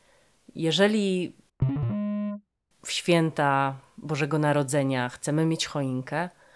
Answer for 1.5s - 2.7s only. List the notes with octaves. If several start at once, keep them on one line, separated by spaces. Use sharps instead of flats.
C3
C#4
D3
A#2
G#3